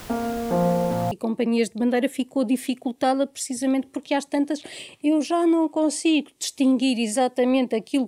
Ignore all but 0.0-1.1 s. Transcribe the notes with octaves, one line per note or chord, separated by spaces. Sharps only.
A#3
F3
A#2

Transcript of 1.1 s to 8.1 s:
e companhias de bandeira, ficou dificultada precisamente porque às tantas eu já não consigo distinguir exatamente aquilo